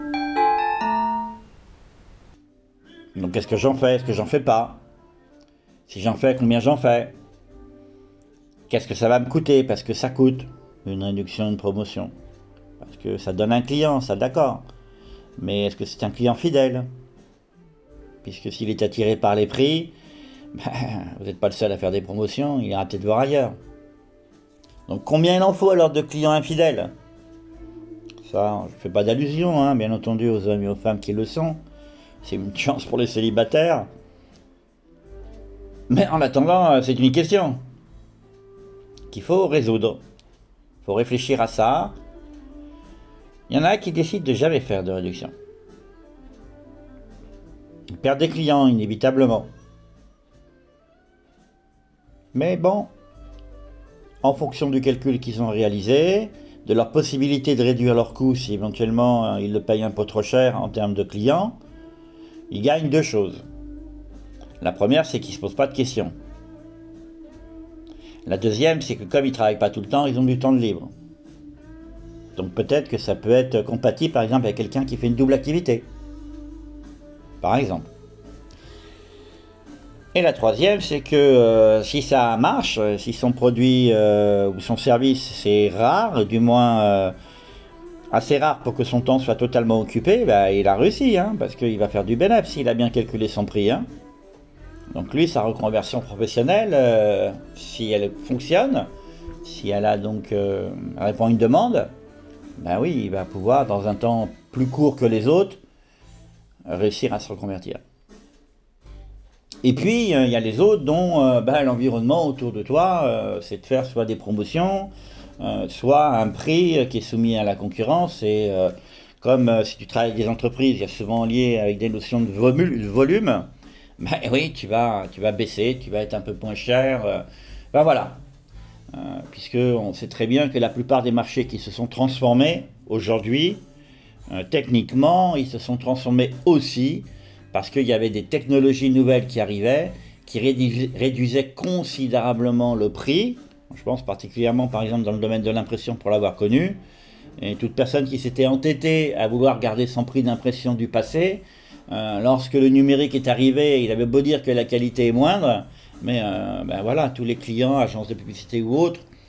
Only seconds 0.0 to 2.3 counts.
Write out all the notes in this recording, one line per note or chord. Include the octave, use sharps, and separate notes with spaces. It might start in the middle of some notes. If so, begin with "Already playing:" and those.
Already playing: D4
G5
F4 A4 G#5
A5
A3 A#5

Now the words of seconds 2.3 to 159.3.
Donc, qu'est-ce que j'en fais? Est-ce que j'en fais pas? Si j'en fais, combien j'en fais? Qu'est-ce que ça va me coûter? Parce que ça coûte une réduction, une promotion. Parce que ça donne un client, ça d'accord. Mais est-ce que c'est un client fidèle? Puisque s'il est attiré par les prix, ben, vous n'êtes pas le seul à faire des promotions, il ira peut-être voir ailleurs. Donc combien il en faut alors de clients infidèles? Ça, je ne fais pas d'allusion, hein, bien entendu, aux hommes et aux femmes qui le sont. C'est une chance pour les célibataires. Mais en attendant, euh, c'est une question qu'il faut résoudre. Il faut réfléchir à ça. Il y en a qui décident de jamais faire de réduction. Ils perdent des clients inévitablement. Mais bon, en fonction du calcul qu'ils ont réalisé, de leur possibilité de réduire leurs coûts si éventuellement euh, ils le payent un peu trop cher en termes de clients, ils gagnent deux choses. La première, c'est qu'ils ne se posent pas de questions. La deuxième, c'est que comme ils ne travaillent pas tout le temps, ils ont du temps de libre. Donc peut-être que ça peut être compatible par exemple avec quelqu'un qui fait une double activité. Par exemple. Et la troisième, c'est que euh, si ça marche, euh, si son produit euh, ou son service c'est rare, du moins assez rare pour que son temps soit totalement occupé, bah, il a réussi, hein, parce qu'il va faire du bénéfice s'il a bien calculé son prix. hein. Donc lui, sa reconversion professionnelle, euh, si elle fonctionne, si elle a donc euh, répond à une demande, ben oui, il va pouvoir dans un temps plus court que les autres réussir à se reconvertir. Et puis, euh, il y a les autres dont ben, l'environnement autour de toi, c'est de faire soit des promotions, soit un prix qui est soumis à la concurrence. Et comme si tu travailles avec des entreprises, il y a souvent lié avec des notions de volume, ben oui, tu vas, tu vas baisser, tu vas être un peu moins cher. euh, ben voilà. Euh, puisque on sait très bien que la plupart des marchés qui se sont transformés aujourd'hui, euh, techniquement, ils se sont transformés aussi parce qu'il y avait des technologies nouvelles qui arrivaient, qui réduis- réduisaient considérablement le prix. Je pense particulièrement, par exemple, dans le domaine de l'impression pour l'avoir connu. Et toute personne qui s'était entêtée à vouloir garder son prix d'impression du passé, lorsque le numérique est arrivé, il avait beau dire que la qualité est moindre, mais euh, ben voilà, tous les clients, agences de publicité ou autres,